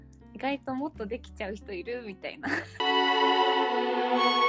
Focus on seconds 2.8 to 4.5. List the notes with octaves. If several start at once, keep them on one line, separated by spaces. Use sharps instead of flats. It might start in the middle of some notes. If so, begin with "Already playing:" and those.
Already playing: C#4 F#4 A4 B5
B3 F#4 A4
C#6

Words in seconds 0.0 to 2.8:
意外ともっとできちゃう人いるみたいな。